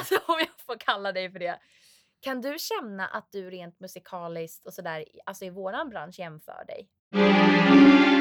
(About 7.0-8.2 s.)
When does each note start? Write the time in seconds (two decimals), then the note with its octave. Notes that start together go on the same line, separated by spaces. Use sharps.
7.11 F3 G3 D4 G4 G#4
7.62 C#4 D4 F4 G4 F5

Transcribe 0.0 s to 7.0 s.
Alltså, om jag får kalla dig för det. Kan du känna att du rent musikaliskt och sådär, alltså i våran bransch jämför dig